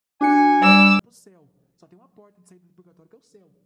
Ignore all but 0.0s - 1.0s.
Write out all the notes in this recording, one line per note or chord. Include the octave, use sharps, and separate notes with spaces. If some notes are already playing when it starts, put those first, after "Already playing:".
D4 F#4 G#5 C#7
G3 D6 E6